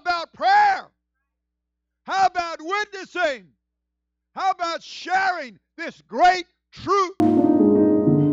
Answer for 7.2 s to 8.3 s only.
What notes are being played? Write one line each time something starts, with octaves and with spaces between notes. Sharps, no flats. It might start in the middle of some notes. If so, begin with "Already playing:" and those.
Already playing: G#2 A#3 D#4 F4
D4
D#4
G#3
D#4
D3